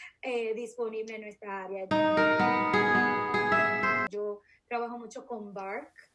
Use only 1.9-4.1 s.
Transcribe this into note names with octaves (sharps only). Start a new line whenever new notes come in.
D#4
A#4
B3
G#4
B3
G#4
E5
C5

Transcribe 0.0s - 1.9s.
eh, disponible en nuestra área.